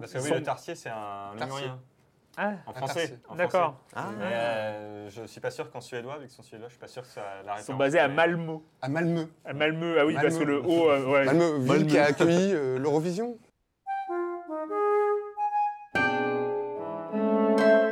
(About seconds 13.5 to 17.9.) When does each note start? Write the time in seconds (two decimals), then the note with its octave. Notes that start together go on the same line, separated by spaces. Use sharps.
13.87 G5
14.08 F4
14.47 D#4
14.69 G#4
15.37 G#5
15.51 G#5
15.95 B2 C4 D4 G#4 G5
16.77 G#2 E3
17.11 G#3 A3 C4 C#4
17.58 C5 E5